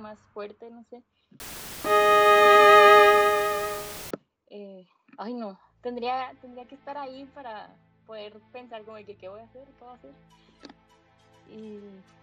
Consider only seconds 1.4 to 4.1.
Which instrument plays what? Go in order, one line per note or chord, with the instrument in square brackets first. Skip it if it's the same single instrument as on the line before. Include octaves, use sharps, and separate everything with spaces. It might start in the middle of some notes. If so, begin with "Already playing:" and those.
[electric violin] G#4 D#5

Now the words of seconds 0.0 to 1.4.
más fuerte, no sé.